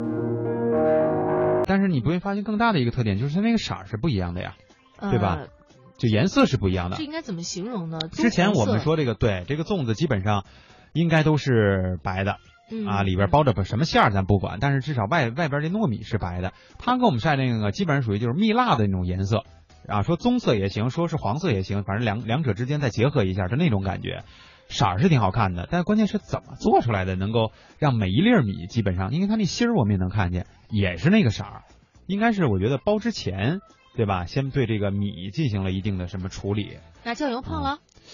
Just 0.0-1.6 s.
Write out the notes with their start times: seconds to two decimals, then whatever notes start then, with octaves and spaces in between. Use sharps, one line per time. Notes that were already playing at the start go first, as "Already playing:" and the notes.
Already playing: A#2 D#4
0.17 A#2
0.45 A#3
0.72 D#3
1.00 G#1
1.28 G#1